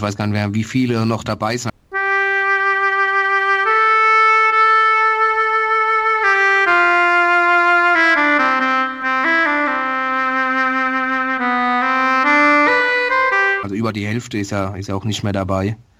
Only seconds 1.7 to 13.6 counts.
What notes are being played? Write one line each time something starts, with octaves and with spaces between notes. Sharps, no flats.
G4
A4
A4
G4
F4
E4
D4
C4
C4
C4
E4
D4
C4
B3
C4
D4
B4
C5
G4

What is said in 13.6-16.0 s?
Also über die Hälfte ist ja, ist ja auch nicht mehr dabei.